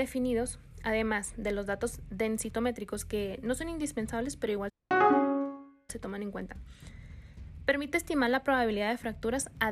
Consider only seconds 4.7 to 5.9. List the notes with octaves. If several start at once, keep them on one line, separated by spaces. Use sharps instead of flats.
F#4
G#4
C#4